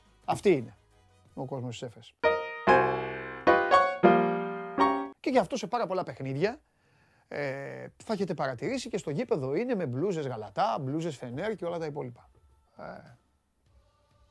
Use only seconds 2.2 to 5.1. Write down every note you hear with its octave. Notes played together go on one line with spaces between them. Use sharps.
A#4 D#5
C2 F#4 C5 G#5
F4 G4 B4 D#5 C#6
C#5 F#5 C#6
F3 G3 A#3 F4
C#4 G4 A#5 C#6